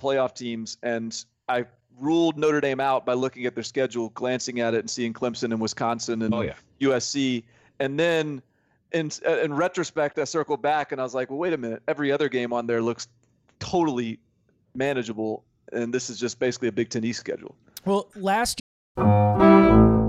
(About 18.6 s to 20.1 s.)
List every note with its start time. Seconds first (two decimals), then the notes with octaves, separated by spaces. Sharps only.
18.97 G#2
19.38 G3 E4
19.70 A1